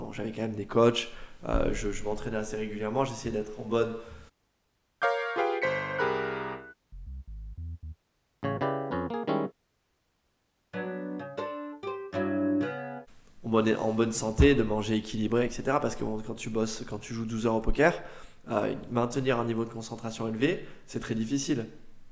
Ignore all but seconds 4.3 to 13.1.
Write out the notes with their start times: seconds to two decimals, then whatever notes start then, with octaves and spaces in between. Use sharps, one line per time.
5.02 A#4 C#5 F5 D6 G6
5.36 F4 G4 G#4 B4 F5 G5
5.62 G1 C5 B6 C#7
5.99 C2 G4 G#4 A#4 B5 F#6
6.92 F1
7.06 C2
7.28 G#1
7.57 E2
7.83 D#2
8.43 A1 C#3 C#5
8.61 C#3 E4 G4 B4 D5
8.91 F2 C#4 B4
9.10 A#3 G#4
9.27 D#3 G3 G#3 C#4 E4
10.73 F#3 B3 D4
11.19 C#3
11.37 D4 A4 C5
11.83 G4 C5
12.13 G2 F#3 E4
12.61 C#3 B3